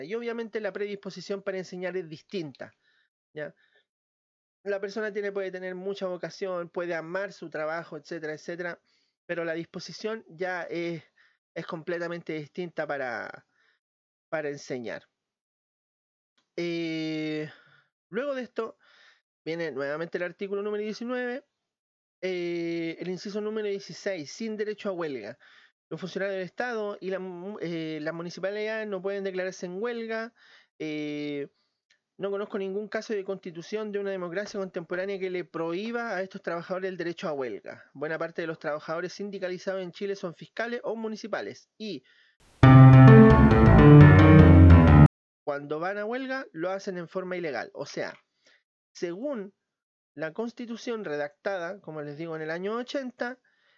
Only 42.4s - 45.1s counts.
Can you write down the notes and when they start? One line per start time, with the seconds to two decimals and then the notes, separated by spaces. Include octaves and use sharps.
42.63 C3
42.93 C3
43.08 A3
43.30 C#2
43.51 A2
43.66 A1
43.78 D3
44.01 F#2
44.19 D#3
44.39 F2
44.70 E2
44.87 D2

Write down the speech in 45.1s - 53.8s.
cuando van a huelga lo hacen en forma ilegal. O sea, según la constitución redactada, como les digo, en el año 80,